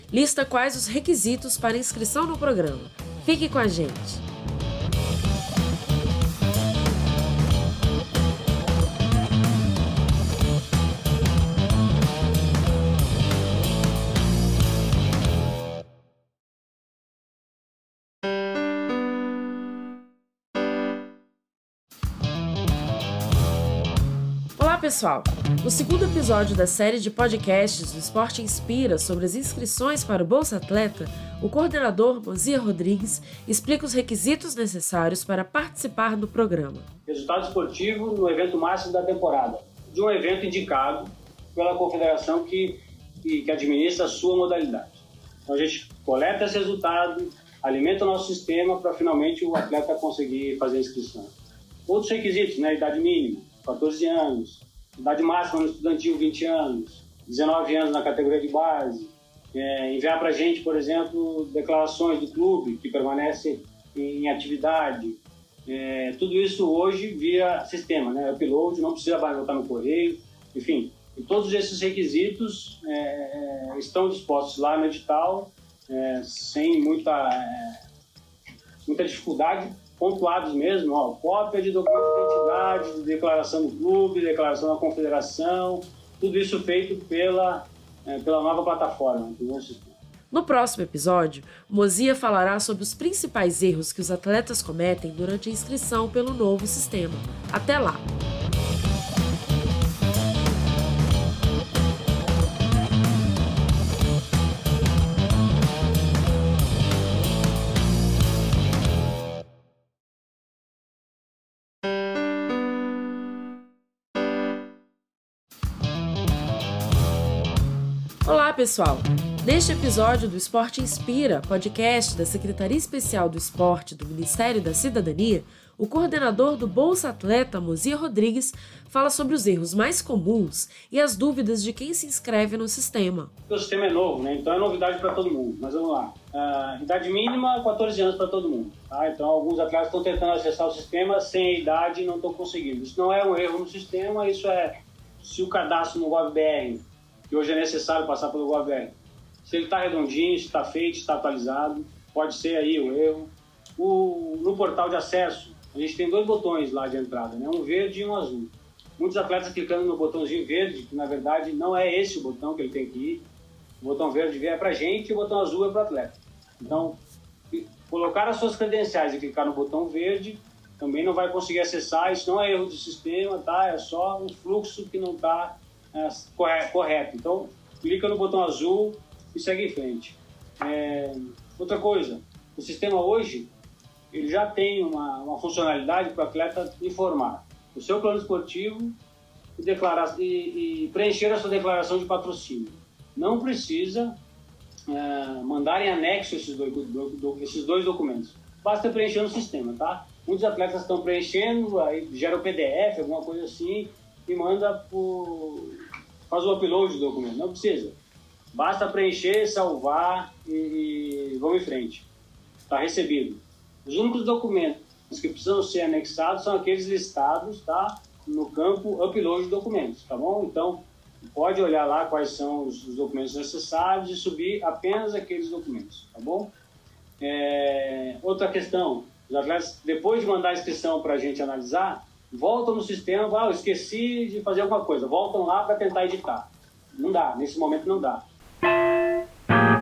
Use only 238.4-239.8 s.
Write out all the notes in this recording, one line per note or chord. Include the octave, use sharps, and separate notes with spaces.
F4 E5 A5
A2 F3 A3 A#3 G4 G#4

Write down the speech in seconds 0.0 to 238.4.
lista quais os requisitos para inscrição no programa. Fique com a gente! Pessoal! No segundo episódio da série de podcasts do Esporte Inspira sobre as inscrições para o Bolsa Atleta, o coordenador Mozia Rodrigues explica os requisitos necessários para participar do programa. Resultado esportivo no evento máximo da temporada, de um evento indicado pela confederação que, que, que administra a sua modalidade. Então a gente coleta esse resultado, alimenta o nosso sistema para finalmente o atleta conseguir fazer a inscrição. Outros requisitos, né? Idade mínima, 14 anos, idade máxima no estudantil 20 anos, 19 anos na categoria de base, é, enviar para a gente, por exemplo, declarações do clube que permanece em atividade. É, tudo isso hoje via sistema, né? Upload, não precisa botar no correio, enfim. Todos esses requisitos é, é estão dispostos lá no edital, é, sem muita, é, muita dificuldade pontuados mesmo, ó, cópia de documento de identidade, declaração do clube, declaração da confederação, tudo isso feito pela, é, pela nova plataforma No próximo episódio, Mozia falará sobre os principais erros que os atletas cometem durante a inscrição pelo novo sistema. Até lá! Olá, pessoal! Neste episódio do Esporte Inspira, podcast da Secretaria Especial do Esporte do Ministério da Cidadania, o coordenador do Bolsa Atleta, Mozia Rodrigues, fala sobre os erros mais comuns e as dúvidas de quem se inscreve no sistema. O sistema é novo, né? então é novidade para todo mundo. Mas vamos lá. Uh, idade mínima, 14 anos para todo mundo. Tá? Então, alguns atletas estão tentando acessar o sistema sem idade e não estão conseguindo. Isso não é um erro no sistema, isso é se o cadastro no GovBR que hoje é necessário passar pelo GovBR. Se ele está redondinho, se está feito, está atualizado, pode ser aí o erro. O, no portal de acesso, a gente tem dois botões lá de entrada, né? um verde e um azul. Muitos atletas clicando no botãozinho verde, que na verdade não é esse o botão que ele tem que ir. O botão verde é para a gente e o botão azul é para o atleta. Então, colocar as suas credenciais e clicar no botão verde também não vai conseguir acessar. Isso não é erro do sistema, tá? É só um fluxo que não está correto. Então, clica no botão azul e segue em frente. É, outra coisa, o sistema hoje ele já tem uma, uma funcionalidade para o atleta informar o seu plano esportivo e, declarar, e, e preencher a sua declaração de patrocínio. Não precisa é, mandar em anexo esses dois, do, do, esses dois documentos. Basta preencher no sistema, tá? Muitos atletas estão preenchendo, aí gera o PDF, alguma coisa assim, e manda por... faz o upload do documento. Não precisa. Basta preencher, salvar e, e vamos em frente. Está recebido. Os únicos documentos que precisam ser anexados são aqueles listados tá, no campo upload de documentos, tá bom? Então, pode olhar lá quais são os, os documentos necessários e subir apenas aqueles documentos, tá bom? É, outra questão, os atletas, depois de mandar a inscrição para a gente analisar, voltam no sistema, ah, eu esqueci de fazer alguma coisa, voltam lá para tentar editar. Não dá, nesse momento não dá.